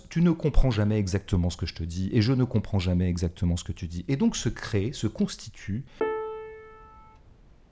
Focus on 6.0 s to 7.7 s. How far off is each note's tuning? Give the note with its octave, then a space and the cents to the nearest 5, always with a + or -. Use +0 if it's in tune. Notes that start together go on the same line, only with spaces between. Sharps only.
A4 -10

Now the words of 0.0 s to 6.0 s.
Tu ne comprends jamais exactement ce que je te dis et je ne comprends jamais exactement ce que tu dis. Et donc se crée, se constitue